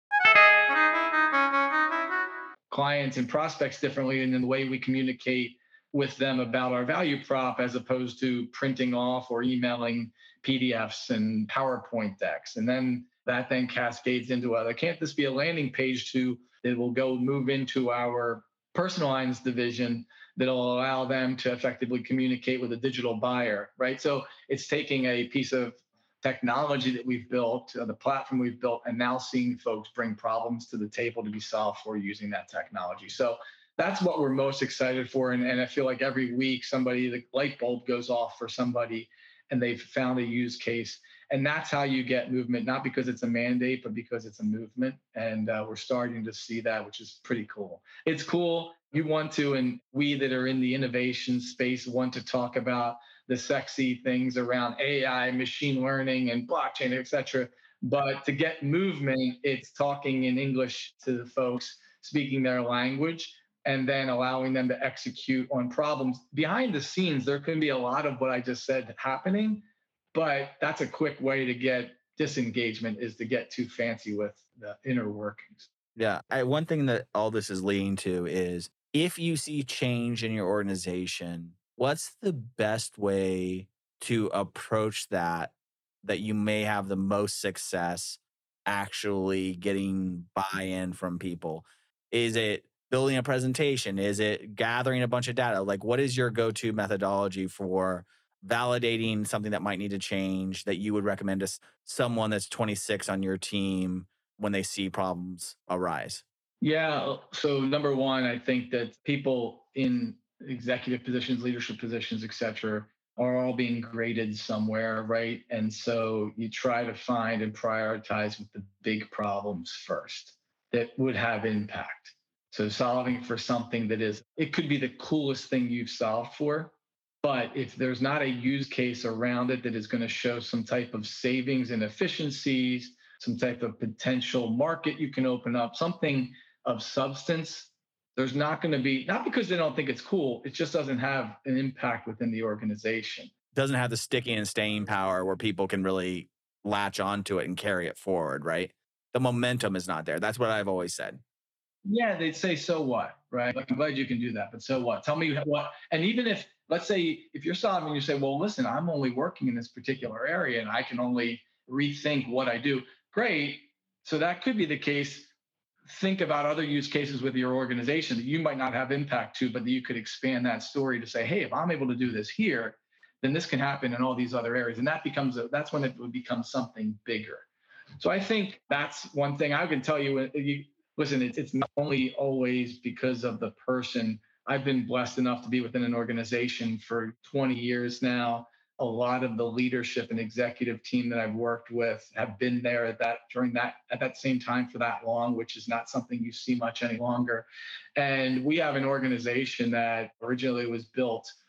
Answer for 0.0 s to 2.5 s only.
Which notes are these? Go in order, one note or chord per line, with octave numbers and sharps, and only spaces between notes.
G#5
F#5
A4 E5
G#4 D#5
C#4
D#4
E4
D#4
C#4
C#4
D#4
E4
F#4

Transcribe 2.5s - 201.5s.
clients and prospects differently and in the way we communicate with them about our value prop as opposed to printing off or emailing PDFs and PowerPoint decks. And then that then cascades into other. Can't this be a landing page to that will go move into our personal lines division that'll allow them to effectively communicate with a digital buyer, right? So it's taking a piece of technology that we've built, uh, the platform we've built, and now seeing folks bring problems to the table to be solved for using that technology. So that's what we're most excited for. And, and I feel like every week somebody, the light bulb goes off for somebody and they've found a use case. And that's how you get movement, not because it's a mandate, but because it's a movement. And uh, we're starting to see that, which is pretty cool. It's cool. You want to, and we that are in the innovation space want to talk about the sexy things around AI, machine learning, and blockchain, et cetera. But to get movement, it's talking in English to the folks, speaking their language and then allowing them to execute on problems. Behind the scenes, there can be a lot of what I just said happening, but that's a quick way to get disengagement is to get too fancy with the inner workings. Yeah. I, one thing that all this is leading to is if you see change in your organization, what's the best way to approach that that you may have the most success actually getting buy in from people? Is it building a presentation? Is it gathering a bunch of data? Like, what is your go to methodology for validating something that might need to change that you would recommend to someone that's 26 on your team when they see problems arise? Yeah. So, number one, I think that people in executive positions, leadership positions, et cetera, are all being graded somewhere, right? And so you try to find and prioritize with the big problems first that would have impact. So solving for something that is, it could be the coolest thing you've solved for. But if there's not a use case around it that is going to show some type of savings and efficiencies, some type of potential market you can open up, something of substance, there's not going to be, not because they don't think it's cool, it just doesn't have an impact within the organization. Doesn't have the sticking and staying power where people can really latch onto it and carry it forward, right? The momentum is not there. That's what I've always said. Yeah, they'd say, so what? Right. Like, I'm glad you can do that, but so what? Tell me what. And even if, let's say, if you're solving, you say, well, listen, I'm only working in this particular area and I can only rethink what I do. Great. So that could be the case. Think about other use cases with your organization that you might not have impact to, but that you could expand that story to say, hey, if I'm able to do this here, then this can happen in all these other areas. And that becomes, a, that's when it would become something bigger. So I think that's one thing I can tell you. Uh, you listen, it's, it's not only always because of the person. I've been blessed enough to be within an organization for 20 years now. A lot of the leadership and executive team that I've worked with have been there at that during that at that same time for that long, which is not something you see much any longer. And we have an organization that originally was built